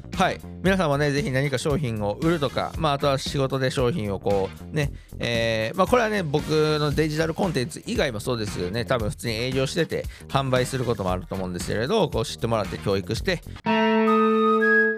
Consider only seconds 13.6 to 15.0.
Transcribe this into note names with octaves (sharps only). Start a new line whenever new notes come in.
A3 A#5
D#6
G#6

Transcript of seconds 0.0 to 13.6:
はい。皆さんもね、ぜひ何か商品を売るとか、まあ、あとは仕事で商品をこう、ね、えー、まあ、これはね、僕のデジタルコンテンツ以外もそうですよね。多分普通に営業してて、販売することもあると思うんですけれど、こう知ってもらって教育して、